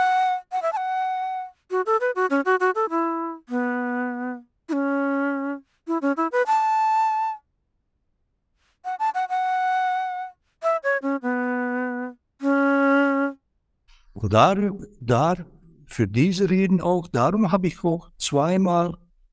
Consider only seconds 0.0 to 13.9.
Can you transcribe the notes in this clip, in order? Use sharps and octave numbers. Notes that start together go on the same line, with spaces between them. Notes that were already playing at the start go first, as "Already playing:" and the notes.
Already playing: F#5
F#5
E5
A5
F#5
F#4
A4
B4
F#4
C#4
F#4
F#4
A4
E4
B3
E4
C#4
E4
C#4
E4
B4
A5
F#5
A5
F#5
F#5
E5
C#5
C#4
B3
C#4